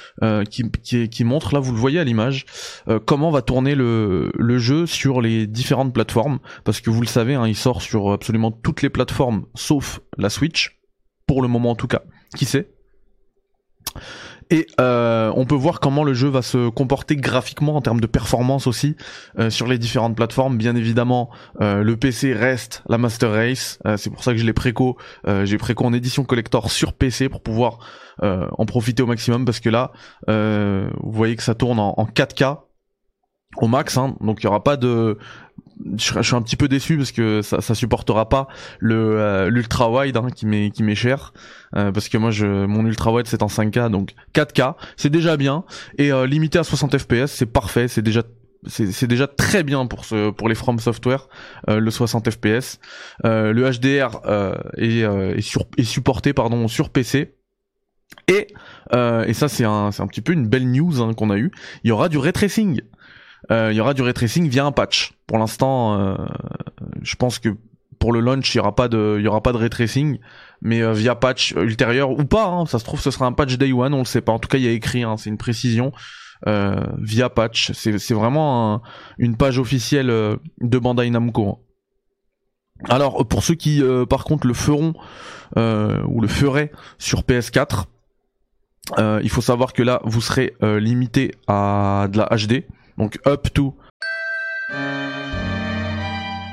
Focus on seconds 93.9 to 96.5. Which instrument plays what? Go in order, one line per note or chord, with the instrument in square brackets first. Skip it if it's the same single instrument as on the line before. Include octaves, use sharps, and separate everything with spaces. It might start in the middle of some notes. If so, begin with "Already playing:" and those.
[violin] E5 [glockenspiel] G6
[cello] C#3 [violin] D5 D#5
[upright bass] F#2 [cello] D#3 A3
[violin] G5 B5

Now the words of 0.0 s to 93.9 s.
euh, qui, qui, montre, là vous le voyez à l'image, euh, comment va tourner le, le jeu sur les différentes plateformes, parce que vous le savez, hein, il sort sur absolument toutes les plateformes, sauf la Switch, pour le moment en tout cas, qui sait? Et euh, on peut voir comment le jeu va se comporter graphiquement en termes de performance aussi euh, sur les différentes plateformes. Bien évidemment, euh, le PC reste la Master Race. c'est pour ça que je l'ai préco. J'ai préco en édition collector sur PC pour pouvoir en profiter au maximum parce que là, vous voyez que ça tourne en, en 4K au max, hein, donc il y aura pas de. Je, suis un petit peu déçu parce que ça, supportera pas le euh, l'ultra wide hein, qui m'est cher. Euh, parce que moi je mon ultra wide c'est en 5K donc 4K c'est déjà bien. Et euh, limité à 60 FPS c'est parfait c'est déjà très bien pour ce pour les From Software le 60 FPS le HDR est, supporté pardon sur PC et ça c'est un petit peu une belle news hein, qu'on a eu il y aura du ray tracing il y aura du ray tracing via un patch. Pour l'instant, euh, je pense que pour le launch, il y aura pas de, pas de ray tracing, mais euh, via patch ultérieur ou pas. Hein, ça se trouve, ce sera un patch day one, on le sait pas. En tout cas, il y a écrit, hein, c'est une précision. via patch, c'est vraiment une page officielle de Bandai Namco. Alors pour ceux qui par contre le feront ou le feraient sur PS4, il faut savoir que là vous serez limité à de la HD donc up to